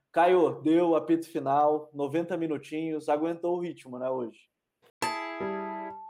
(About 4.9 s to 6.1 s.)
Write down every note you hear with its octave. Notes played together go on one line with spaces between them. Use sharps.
E4 G#4 A5
G3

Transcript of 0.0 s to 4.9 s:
Caio, deu o apito final, 90 minutinhos, aguentou o ritmo, né, hoje?